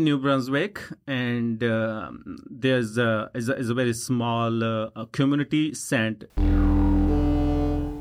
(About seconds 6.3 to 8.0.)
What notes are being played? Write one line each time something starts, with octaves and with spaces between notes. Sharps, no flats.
E1 G2
D3